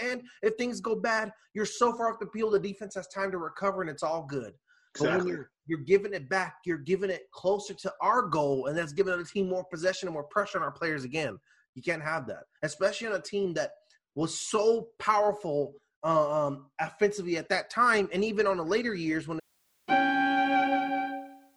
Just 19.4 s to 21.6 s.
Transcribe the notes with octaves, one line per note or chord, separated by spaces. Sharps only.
C#4 G5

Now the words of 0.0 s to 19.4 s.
And if things go bad, you're so far off the field, the defense has time to recover, and it's all good. Exactly. But when you're you're giving it back, you're giving it closer to our goal, and that's giving the team more possession and more pressure on our players again. You can't have that, especially on a team that was so powerful um, offensively at that time, and even on the later years when